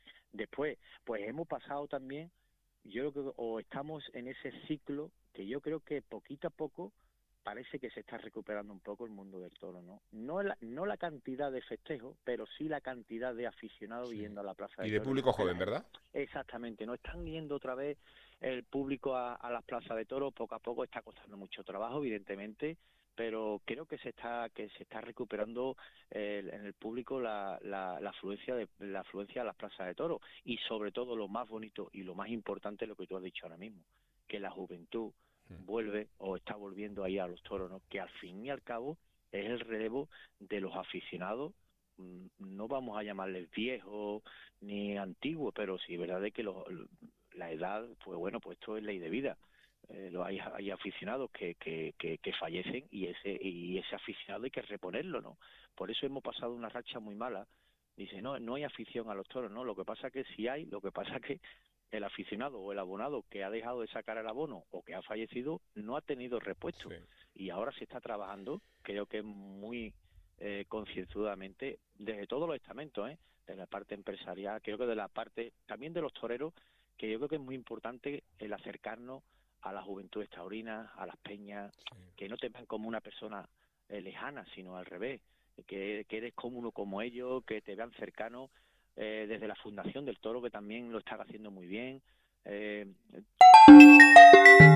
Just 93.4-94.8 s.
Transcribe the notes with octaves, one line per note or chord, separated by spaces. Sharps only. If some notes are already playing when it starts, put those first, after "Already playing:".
F#5
A5
D4
E7
A#6
F5
G4
B6
D#3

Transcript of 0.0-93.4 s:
Después, pues hemos pasado también, yo creo que o estamos en ese ciclo que yo creo que poquito a poco parece que se está recuperando un poco el mundo del toro, ¿no? No la, no la cantidad de festejos, pero sí la cantidad de aficionados yendo a la plaza de Y de público joven, ¿verdad? Exactamente, no están yendo otra vez el público a, las plazas de toros, poco a poco está costando mucho trabajo, evidentemente, pero creo que se está que se está recuperando en el público la, la, afluencia de la afluencia a las plazas de toros y sobre todo lo más bonito y lo más importante lo que tú has dicho ahora mismo que la juventud vuelve o está volviendo ahí a los toros, que al fin y al cabo es el relevo de los aficionados mm, no vamos a llamarles viejos ni antiguos, pero sí, verdad es que la edad, pues bueno, pues esto es ley de vida. Eh, hay, hay, aficionados que, que, que, fallecen y ese y ese aficionado hay que reponerlo, ¿no? Por eso hemos pasado una racha muy mala. Dice, no, no hay afición a los toros, ¿no? Lo que pasa que si hay, lo que pasa que el aficionado o el abonado que ha dejado de sacar el abono o que ha fallecido no ha tenido repuesto. Y ahora se está trabajando, creo que muy eh, concienzudamente, desde todos los estamentos, ¿eh? de la parte empresarial, creo que de la parte también de los toreros, que yo creo que es muy importante el acercarnos a la juventud taurina, a las peñas, que no te vean como una persona eh, lejana, sino al revés, que, que eres como uno como ellos, que te vean cercano eh, desde la Fundación del Toro, que también lo están haciendo muy bien. Eh,